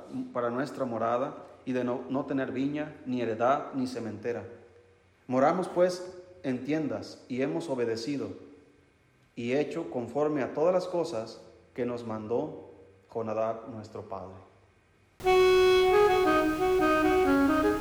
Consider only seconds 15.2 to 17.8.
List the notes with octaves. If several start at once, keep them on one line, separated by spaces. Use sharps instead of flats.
F#4
G#4
F#4
D#4
F#4
D#4
F#4
C#4
D#4
G#4